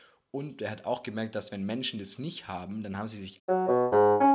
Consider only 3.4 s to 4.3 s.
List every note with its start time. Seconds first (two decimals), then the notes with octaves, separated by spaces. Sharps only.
3.48 F#3
3.68 B2
3.92 G#2
4.20 C#4